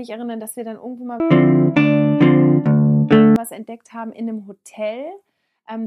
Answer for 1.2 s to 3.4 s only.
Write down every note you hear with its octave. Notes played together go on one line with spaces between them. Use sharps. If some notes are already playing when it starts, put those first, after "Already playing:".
Already playing: E4
D3 F3 C4
D2 D4
D3 F3 C4
D2
D3 A3